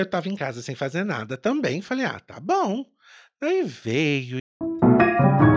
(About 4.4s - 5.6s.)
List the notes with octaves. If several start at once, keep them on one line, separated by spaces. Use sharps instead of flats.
E4
C2 B2 A3
F4 F5 D6 G#6 A#6 D#7
C#3 G3
B1 E2 G#2 C#6 G#6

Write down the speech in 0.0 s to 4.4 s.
estava em casa sem fazer nada também, falei: "Ah, tá bom". Aí veio